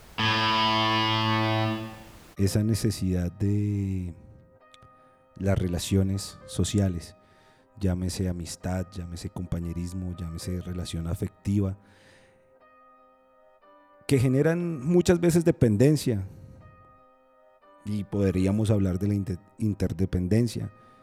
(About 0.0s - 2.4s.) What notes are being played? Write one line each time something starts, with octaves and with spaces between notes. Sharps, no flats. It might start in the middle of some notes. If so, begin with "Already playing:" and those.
A2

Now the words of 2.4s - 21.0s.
Esa necesidad de las relaciones sociales, llámese amistad, llámese compañerismo, llámese relación afectiva, que generan muchas veces dependencia. Y podríamos hablar de la interdependencia